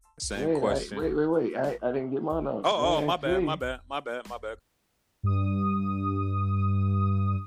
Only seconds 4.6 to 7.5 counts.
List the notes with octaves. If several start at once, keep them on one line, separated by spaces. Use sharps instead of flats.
G2 D#6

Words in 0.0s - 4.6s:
Same Wait, I- question. wait, wait, wait. I, I didn't get mine on. Oh, oh, my bad, my bad, my bad, my bad.